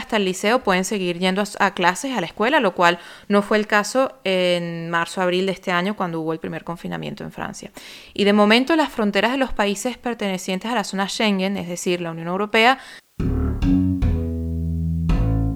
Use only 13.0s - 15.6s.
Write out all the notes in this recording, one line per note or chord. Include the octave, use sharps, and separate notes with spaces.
D1
F#2
E2
A1